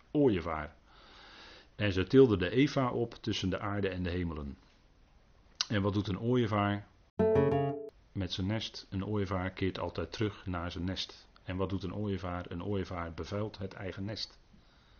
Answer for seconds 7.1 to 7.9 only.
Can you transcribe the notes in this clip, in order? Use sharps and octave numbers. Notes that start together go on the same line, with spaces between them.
A3
C#3
C#3